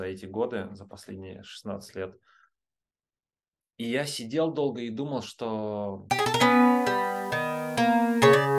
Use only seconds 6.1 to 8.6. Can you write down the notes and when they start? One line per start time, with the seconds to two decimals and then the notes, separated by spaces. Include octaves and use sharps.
6.11 G4
6.19 G#4
6.26 A4
6.34 A#4
6.40 B3 C#4 B4
6.87 G3
7.32 D#3
7.78 A#3
8.22 C#3 C#5
8.33 D5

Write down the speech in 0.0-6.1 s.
эти годы, за последние 16 лет. И я сидел долго и думал, что,